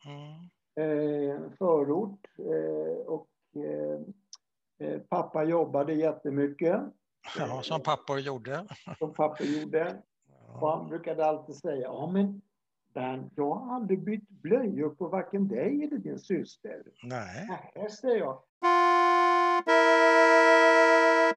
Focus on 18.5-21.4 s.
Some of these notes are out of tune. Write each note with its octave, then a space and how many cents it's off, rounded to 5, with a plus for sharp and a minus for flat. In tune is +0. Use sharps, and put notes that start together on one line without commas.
F4 +0 F#5 +0
E4 +0 A#4 +0 E5 -20